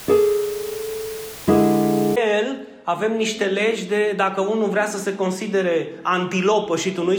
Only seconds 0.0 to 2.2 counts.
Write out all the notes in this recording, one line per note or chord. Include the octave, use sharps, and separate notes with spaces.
G#4 A4 D5
D3 G#3 E4 G4 G#4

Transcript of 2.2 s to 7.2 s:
el, avem niște legi de dacă unul vrea să se considere antilopă și tu nu-i